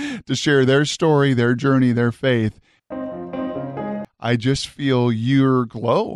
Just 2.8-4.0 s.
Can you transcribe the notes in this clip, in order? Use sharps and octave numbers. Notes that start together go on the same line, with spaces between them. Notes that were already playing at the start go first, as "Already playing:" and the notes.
C4 D#4
F3
C4 D#4
C#3
G#3 D#4 G#4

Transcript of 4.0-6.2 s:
I just feel your glow.